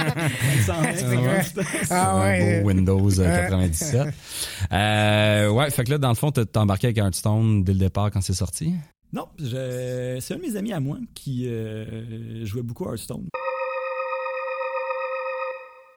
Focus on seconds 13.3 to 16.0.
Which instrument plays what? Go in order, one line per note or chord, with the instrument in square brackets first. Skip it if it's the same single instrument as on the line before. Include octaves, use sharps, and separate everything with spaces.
[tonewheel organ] C5 A#5 D#6